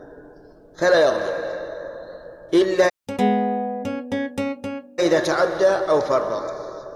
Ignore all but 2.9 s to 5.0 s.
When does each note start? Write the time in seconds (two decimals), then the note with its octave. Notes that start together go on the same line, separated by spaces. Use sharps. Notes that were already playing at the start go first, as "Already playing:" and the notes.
3.09 C#4
3.19 G#3 B3
3.85 C#4
4.12 C#4
4.38 C#4
4.64 C#4